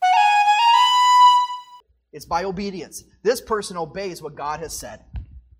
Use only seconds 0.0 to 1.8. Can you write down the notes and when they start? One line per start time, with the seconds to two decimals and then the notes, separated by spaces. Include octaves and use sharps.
0.02 F#5
0.13 A#5
0.17 G#5
0.46 G#5
0.59 A#5
0.74 B5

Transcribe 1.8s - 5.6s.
It's by obedience. This person obeys what God has said.